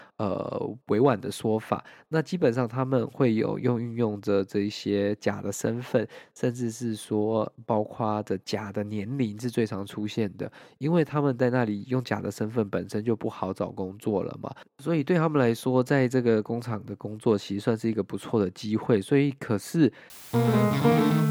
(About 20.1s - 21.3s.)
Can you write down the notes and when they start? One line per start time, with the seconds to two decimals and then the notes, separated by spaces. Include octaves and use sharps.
20.34 B2 A#3
20.47 A3
20.53 G#3
20.72 C#3
20.81 D3
20.84 A#3
20.91 D#3
20.98 D3 A3
21.11 D#3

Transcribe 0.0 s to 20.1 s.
呃委婉的说法，那基本上他们会有用运用着这一些假的身份，甚至是说包括的假的年龄是最常出现的，因为他们在那里用假的身份本身就不好找工作了嘛，所以对他们来说，在这个工厂的工作其实算是一个不错的机会，所以可是。